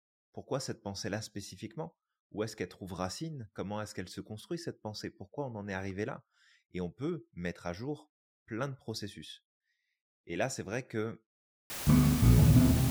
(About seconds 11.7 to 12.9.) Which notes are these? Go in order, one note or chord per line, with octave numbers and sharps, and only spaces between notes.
D2 G3 B3
A#1 B3
D#2
D#1 C3 B3